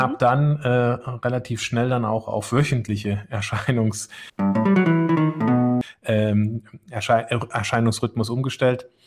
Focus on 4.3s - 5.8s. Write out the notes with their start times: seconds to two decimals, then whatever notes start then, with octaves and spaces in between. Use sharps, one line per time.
4.39 G2
4.55 A2
4.65 G3
4.76 F#3
4.86 E3
5.09 E3
5.17 D#3
5.40 A2
5.48 B2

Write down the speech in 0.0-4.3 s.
habe dann äh, relativ schnell dann auch auf wöchentliche Erscheinungs,